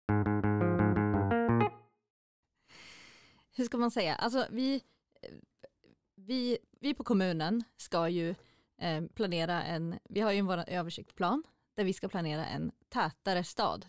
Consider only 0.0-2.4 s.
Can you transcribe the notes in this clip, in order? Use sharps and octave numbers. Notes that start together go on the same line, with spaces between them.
G#2
G#2
G#2
F3
G#2
G#2
G2
A#3
A#2
G#4